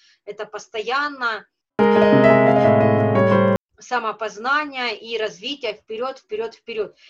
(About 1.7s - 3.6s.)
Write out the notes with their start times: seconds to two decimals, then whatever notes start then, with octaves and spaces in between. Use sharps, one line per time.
1.79 G#3 A#4
1.96 G#3
2.02 D#5
2.12 C3
2.24 E5
2.30 G#3
2.47 G#3 F5
2.56 D#5
2.63 A2 E5
2.81 A2 D#5
2.98 A2
3.15 G3 C#5
3.31 G3 C5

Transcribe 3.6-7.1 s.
самопознания и развития вперед, вперед, вперед.